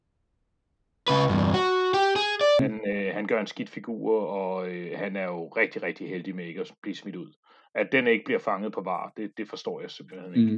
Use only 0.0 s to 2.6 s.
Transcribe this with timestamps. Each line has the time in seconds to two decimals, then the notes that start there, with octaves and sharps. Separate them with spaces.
1.08 C#3 B4
1.29 E2 G2
1.54 F#4
1.94 G4
2.16 G#4
2.41 D5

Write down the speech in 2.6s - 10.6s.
Han, øh, han gør en skidt figur, og øh, han er jo rigtig, rigtig heldig med ikke at blive smidt ud. At den ikke bliver fanget på var, det, det forstår jeg simpelthen ikke.